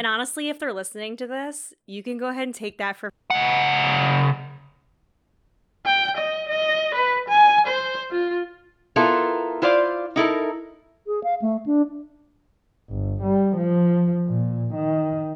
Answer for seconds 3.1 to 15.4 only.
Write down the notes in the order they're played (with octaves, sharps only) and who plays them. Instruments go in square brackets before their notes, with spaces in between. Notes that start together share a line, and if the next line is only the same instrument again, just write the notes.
[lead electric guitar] C#3 F#5
[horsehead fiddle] G5
D#5
D#5
B4
G#5
C5
F4
[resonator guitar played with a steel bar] B3 E4 F4 A4 A#4
E4 F4 C5 D5 F5
D#4 E4 A4 A#4
[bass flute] G#4
F5
A3
D4
[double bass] G1
G3
F3
A#2
D#3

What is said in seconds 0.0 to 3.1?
And honestly, if they're listening to this, you can go ahead and take that for